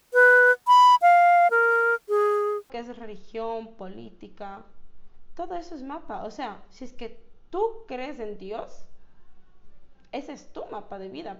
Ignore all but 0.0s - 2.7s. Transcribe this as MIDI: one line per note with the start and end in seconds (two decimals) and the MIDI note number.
0.13 0.52 71
0.67 0.95 83
1.02 1.50 77
1.50 1.95 70
2.09 2.57 68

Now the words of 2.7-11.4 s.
que es religión, política, todo eso es mapa. O sea, si es que tú crees en Dios, ese es tu mapa de vida,